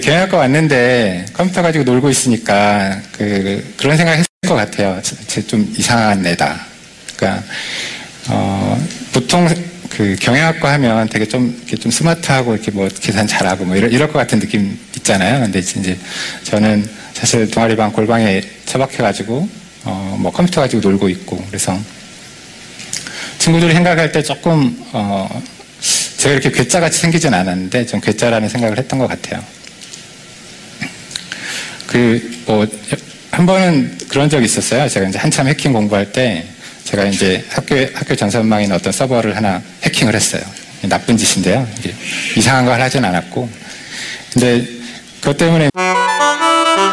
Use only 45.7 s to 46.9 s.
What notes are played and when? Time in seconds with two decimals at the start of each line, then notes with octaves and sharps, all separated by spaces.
45.77 F#3
45.94 B4
46.07 A5
46.20 D4
46.40 E4
46.65 E4
46.77 G3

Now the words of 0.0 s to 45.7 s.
경영학과 왔는데 컴퓨터 가지고 놀고 있으니까 그 그런 생각 했을 것 같아요. 제좀 이상한 애다. 그러니까 어, 보통 그 경영학과 하면 되게 좀 이렇게 좀 스마트하고 이렇게 뭐 계산 잘하고 뭐 이럴, 이럴 것 같은 느낌 있잖아요. 근데 이제 저는 사실 동아리방 골방에 처박혀가지고 어, 뭐 컴퓨터 가지고 놀고 있고 그래서 친구들이 생각할 때 조금 어, 제가 이렇게 괴짜같이 생기진 않았는데 좀 괴짜라는 생각을 했던 것 같아요. 그뭐한 번은 그런 적이 있었어요. 제가 이제 한참 해킹 공부할 때 제가 이제 학교 학교 전선망에 있는 어떤 서버를 하나 해킹을 했어요. 나쁜 짓인데요. 이상한 걸 하진 않았고. 근데 그것 때문에